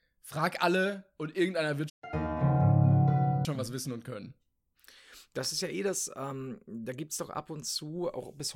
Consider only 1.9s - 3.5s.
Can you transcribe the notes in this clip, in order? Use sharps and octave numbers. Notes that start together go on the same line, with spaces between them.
F5
D#2 D#5
C#3 F3 B3
G#2
F#3 B3
B2 B4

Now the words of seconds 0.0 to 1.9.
Frag alle und irgendeiner wird Mhm.